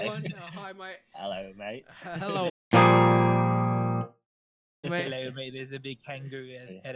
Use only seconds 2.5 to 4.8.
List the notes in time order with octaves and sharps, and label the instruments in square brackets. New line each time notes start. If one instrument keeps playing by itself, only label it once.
[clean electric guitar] A#2 F3 G3 A#3 G#4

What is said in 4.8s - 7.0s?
mate. Hello, mate. There's a big kangaroo at,